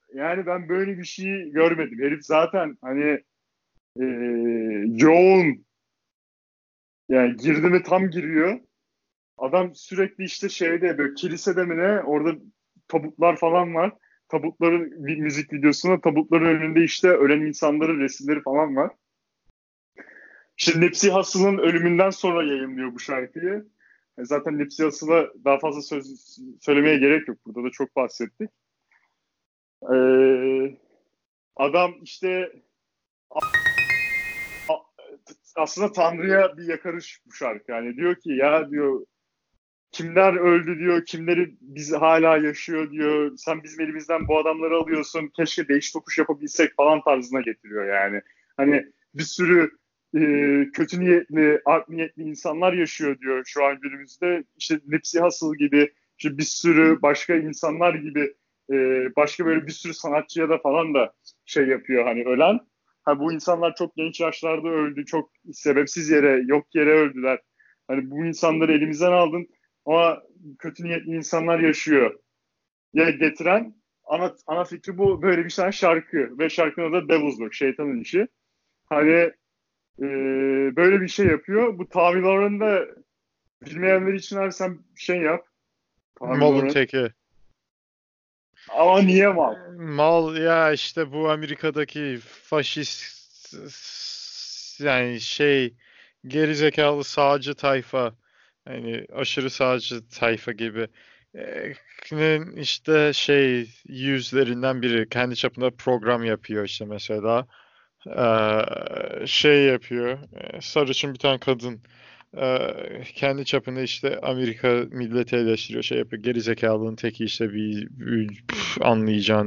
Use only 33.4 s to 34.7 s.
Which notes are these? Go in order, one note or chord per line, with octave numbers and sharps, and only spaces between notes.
D#6
A#6
A#6
D#7
C7